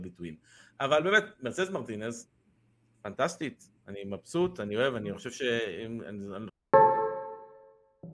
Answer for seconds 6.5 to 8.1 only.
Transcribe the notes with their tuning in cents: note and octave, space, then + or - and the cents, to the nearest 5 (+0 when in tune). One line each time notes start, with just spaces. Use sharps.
A4 +0 C#5 -45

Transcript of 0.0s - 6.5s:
הביטויים. אבל באמת, מרצדס מרטינז, פנטסטית, אני מבסוט, אני אוהב, אני חושב ש... אני